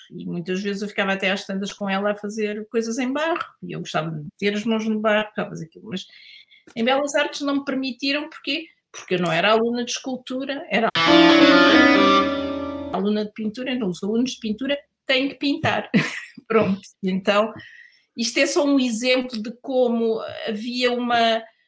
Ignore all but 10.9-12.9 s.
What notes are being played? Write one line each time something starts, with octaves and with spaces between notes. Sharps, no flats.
E3
F3 D4 E4
F#3
F#3 C#4 D#4
F3
B3 C#4 D#4
G3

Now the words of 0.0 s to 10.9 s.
E muitas vezes eu ficava até às tantas com ela a fazer coisas em barro. E eu gostava de ter as mãos no barro, aquilo. Mas em Belas Artes não me permitiram, porque porque eu não era aluna de escultura, era